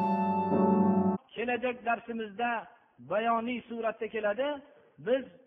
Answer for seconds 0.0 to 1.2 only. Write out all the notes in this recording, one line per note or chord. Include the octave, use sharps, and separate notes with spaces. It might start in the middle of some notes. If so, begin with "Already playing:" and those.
Already playing: G2 F#3 A3 A5
G2 F#3 A3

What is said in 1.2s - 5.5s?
kelajak darsimizda bayoniy suratda keladi. Biz